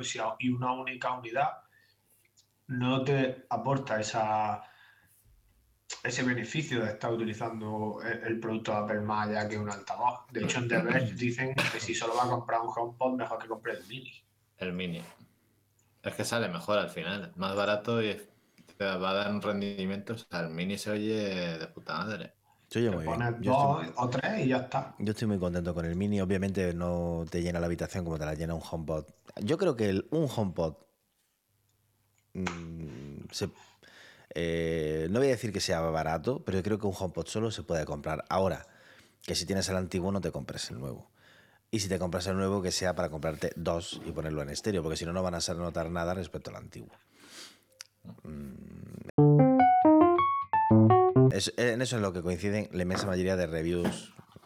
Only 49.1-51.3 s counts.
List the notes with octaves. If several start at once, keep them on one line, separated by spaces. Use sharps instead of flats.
D3
C4
F#5
D#4
F4
C#6
A5
A2
F#4
C3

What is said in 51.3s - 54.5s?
en eso es lo que coinciden la inmensa mayoría de reviews,